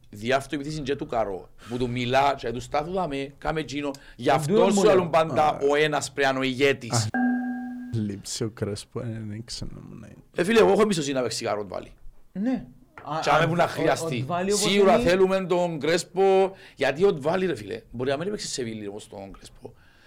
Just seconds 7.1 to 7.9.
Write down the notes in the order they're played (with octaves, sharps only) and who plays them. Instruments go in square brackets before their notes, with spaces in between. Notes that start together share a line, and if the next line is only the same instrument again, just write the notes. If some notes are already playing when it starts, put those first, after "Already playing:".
[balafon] B3